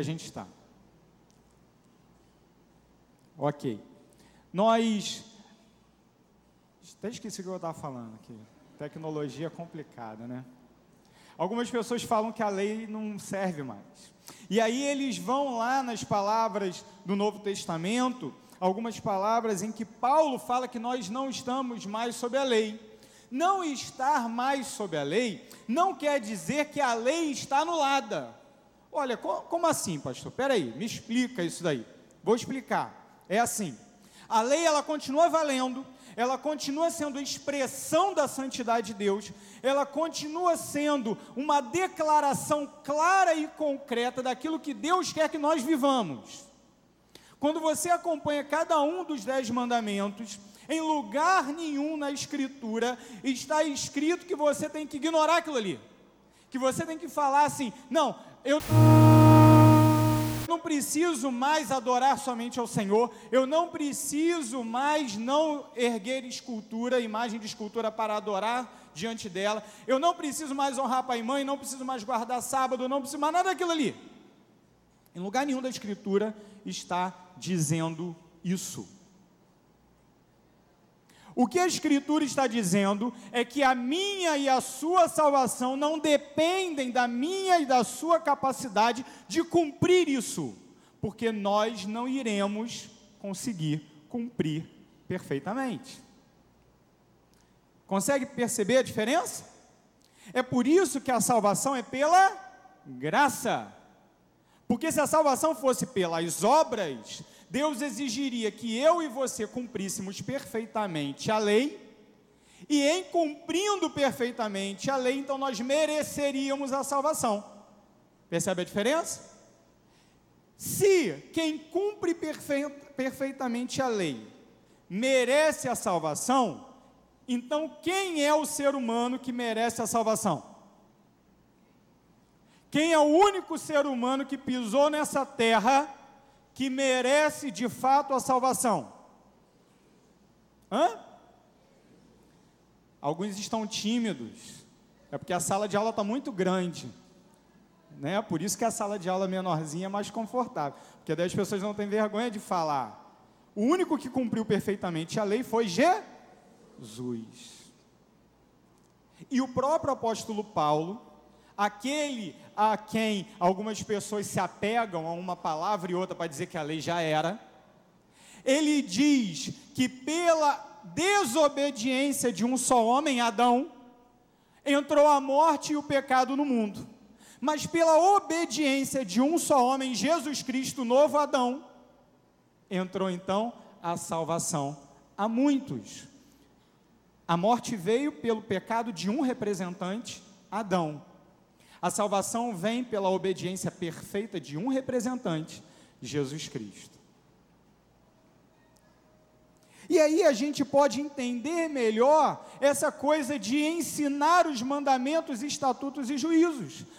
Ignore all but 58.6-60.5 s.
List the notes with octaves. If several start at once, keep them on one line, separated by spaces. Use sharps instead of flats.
A#2 D#4